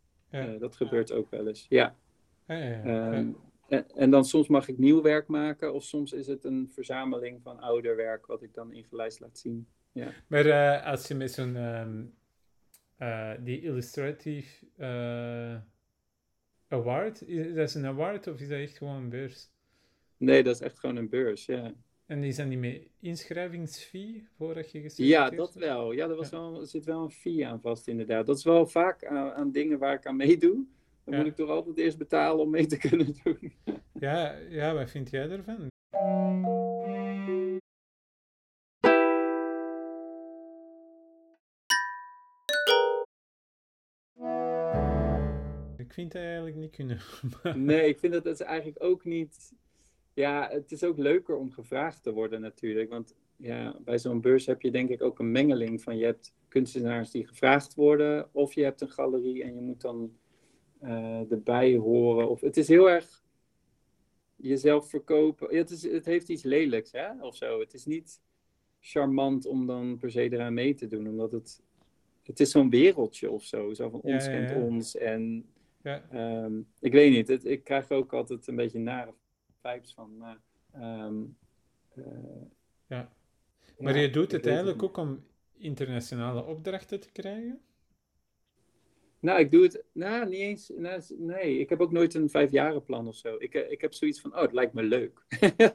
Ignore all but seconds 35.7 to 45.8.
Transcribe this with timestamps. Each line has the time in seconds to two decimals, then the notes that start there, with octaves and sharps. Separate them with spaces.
35.94 F#3 D5 D#5 G5
36.44 A#4 F5
36.82 G3
37.28 F#4
38.84 E4 G4 B4
41.70 B5 G6 A6 A#6
42.49 D5 F#6
42.67 G#4 A#4 B4 G5 A#5
44.19 E3 B3
44.72 C#2 D3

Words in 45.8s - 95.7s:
Ik vind het eigenlijk niet kunnen. nee, ik vind dat dat is eigenlijk ook niet... Ja, het is ook leuker om gevraagd te worden natuurlijk. Want ja, bij zo'n beurs heb je denk ik ook een mengeling van... Je hebt kunstenaars die gevraagd worden... of je hebt een galerie en je moet dan uh, erbij horen. Of, het is heel erg jezelf verkopen. het, is, het heeft iets lelijks, hè? Of zo. Het is niet charmant om dan per se eraan mee te doen, omdat het. Het is zo'n wereldje of zo. Zo van ons ja, ja, kent ons. En um, ik weet niet. Het, ik krijg ook altijd een beetje nare vibes van. Maar, um, uh, ja. Maar je doet het eigenlijk ook om internationale opdrachten te krijgen? Nou, ik doe het, nou, niet eens, nou, nee, ik heb ook nooit een vijfjarenplan of zo. Ik, eh, ik heb zoiets van, oh, het lijkt me leuk.